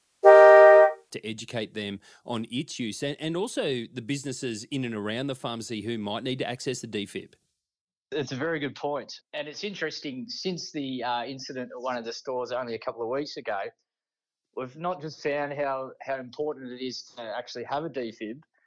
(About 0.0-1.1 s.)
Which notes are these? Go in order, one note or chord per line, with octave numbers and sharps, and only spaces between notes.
G4 A#4 D#5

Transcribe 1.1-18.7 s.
to educate them on its use, and, and also the businesses in and around the pharmacy who might need to access the defib? It's a very good point, and it's interesting. Since the uh, incident at one of the stores only a couple of weeks ago, we've not just found how how important it is to actually have a defib